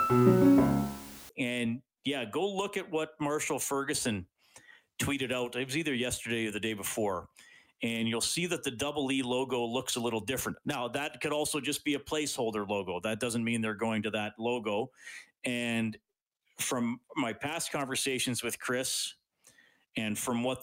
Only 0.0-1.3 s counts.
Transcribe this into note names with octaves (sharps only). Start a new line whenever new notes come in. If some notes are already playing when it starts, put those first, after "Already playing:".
Already playing: E6
B2
F#3
C#4
C#2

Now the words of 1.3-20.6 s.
And yeah, go look at what Marshall Ferguson tweeted out. It was either yesterday or the day before. And you'll see that the double E logo looks a little different. Now, that could also just be a placeholder logo. That doesn't mean they're going to that logo. And from my past conversations with Chris and from what